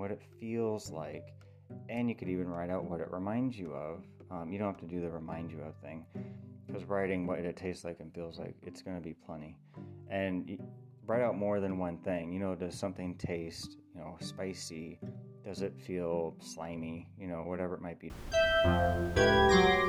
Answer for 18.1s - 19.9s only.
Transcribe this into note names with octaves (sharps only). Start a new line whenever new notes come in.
E5 G6
F2 F3
C#2 A2 G4 B4 G#6
F#3 C6 D6 A#6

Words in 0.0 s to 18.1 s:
what it feels like. And you could even write out what it reminds you of. Um, you don't have to do the remind you of thing because writing what it tastes like and feels like, it's going to be plenty. And write out more than one thing. You know, does something taste, you know, spicy? Does it feel slimy? You know, whatever it might be.